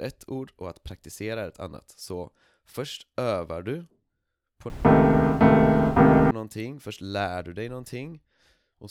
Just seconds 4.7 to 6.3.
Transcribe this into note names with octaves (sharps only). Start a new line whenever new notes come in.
C#2 C3 D#3 A3
C#2 C3 D#3 A3
C#2 C3 D#3 A3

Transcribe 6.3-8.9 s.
någonting, först lär du dig någonting och